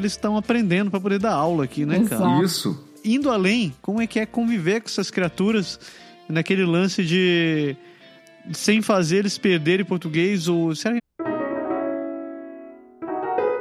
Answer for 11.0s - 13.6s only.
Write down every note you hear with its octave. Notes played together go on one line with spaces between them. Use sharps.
E4
B2 G#3 D#4
C#4
E4
D#4
F#4
C#4 E4
E4
D#4 F#4
F#4 A#4
G#4 B4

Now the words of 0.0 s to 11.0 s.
eles estão aprendendo para poder dar aula aqui, né, cara? Isso. indo além, como é que é conviver com essas criaturas naquele lance de sem fazer eles perderem português ou será que